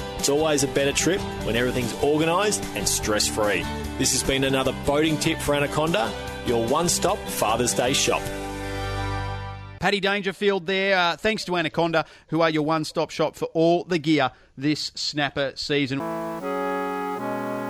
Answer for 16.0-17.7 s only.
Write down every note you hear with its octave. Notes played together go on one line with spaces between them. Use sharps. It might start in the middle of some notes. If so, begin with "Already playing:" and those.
Already playing: E3 A3 E4
F#3 C#4 G#4
B2 G#3 C#4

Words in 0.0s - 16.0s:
It's always a better trip when everything's organised and stress free. This has been another boating tip for Anaconda, your one stop Father's Day shop. Paddy Dangerfield there. Uh, thanks to Anaconda, who are your one stop shop for all the gear this snapper season.